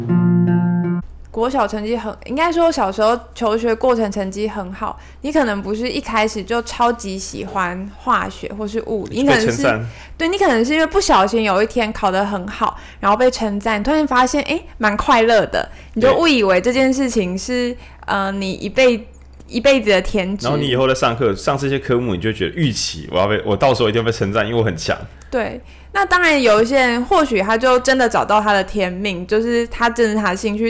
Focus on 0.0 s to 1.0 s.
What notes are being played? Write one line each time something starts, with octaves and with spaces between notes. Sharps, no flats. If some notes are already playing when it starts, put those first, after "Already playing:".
Already playing: A#2
F3
F3
F3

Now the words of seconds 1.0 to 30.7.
国小成绩很，应该说小时候求学过程成绩很好，你可能不是一开始就超级喜欢化学或是物理，你可能是，对，你可能是因为不小心有一天考得很好，然后被称赞，突然发现，诶，蛮快乐的，你就误以为这件事情是，呃，你一辈。一辈子的天职，然后你以后在上课上这些科目，你就觉得预期我要被我到时候一定会被称赞，因为我很强。对。那当然，有一些人或许他就真的找到他的天命，就是他真的是他的兴趣。